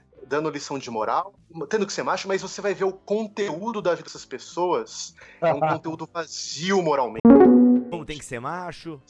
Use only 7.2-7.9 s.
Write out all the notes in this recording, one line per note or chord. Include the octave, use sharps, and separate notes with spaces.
A#3
C#4
G#4
F#4
B3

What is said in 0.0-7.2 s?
dando lição de moral, tendo que ser macho, mas você vai ver o conteúdo da vida dessas pessoas. É um conteúdo vazio moralmente.